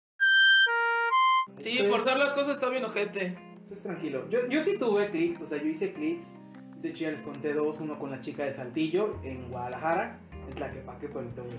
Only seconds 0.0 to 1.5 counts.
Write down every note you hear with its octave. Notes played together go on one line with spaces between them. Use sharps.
G6
A#4
C6